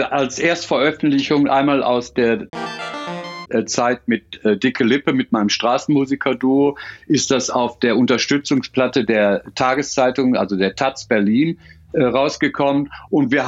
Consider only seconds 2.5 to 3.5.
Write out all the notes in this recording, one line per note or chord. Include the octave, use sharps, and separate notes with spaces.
E3 A#3 G4
A5 G6
D5 E5 F5
D4
F3
C6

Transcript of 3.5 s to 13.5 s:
äh, Zeit mit äh, Dicke Lippe, mit meinem Straßenmusiker-Duo, ist das auf der Unterstützungsplatte der Tageszeitung, also der Taz Berlin, äh, rausgekommen. Und wir